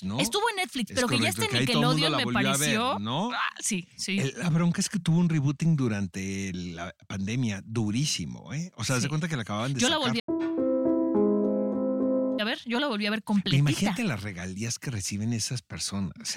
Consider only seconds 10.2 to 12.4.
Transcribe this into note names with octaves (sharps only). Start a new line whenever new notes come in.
E4
C4
E4
G#3
C4
C4
C4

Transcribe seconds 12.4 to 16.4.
a ver, yo la volví a ver Pero completita. Imagínate las regalías que reciben esas personas,